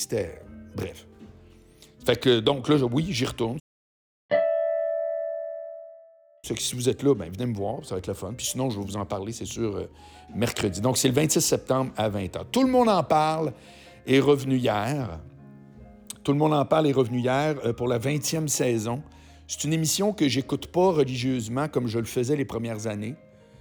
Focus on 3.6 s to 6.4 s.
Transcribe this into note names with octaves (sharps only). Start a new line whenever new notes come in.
D5 E5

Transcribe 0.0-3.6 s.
C'était. Bref. Fait que, donc là, oui, j'y retourne.